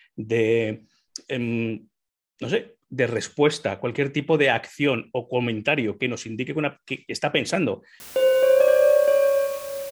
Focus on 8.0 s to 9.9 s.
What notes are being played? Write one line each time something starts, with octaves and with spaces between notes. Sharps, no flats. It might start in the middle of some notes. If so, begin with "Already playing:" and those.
C5
C#5
D5
C#5
C#5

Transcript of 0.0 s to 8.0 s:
de, em, no sé, de respuesta, cualquier tipo de acción o comentario que nos indique que, está pensando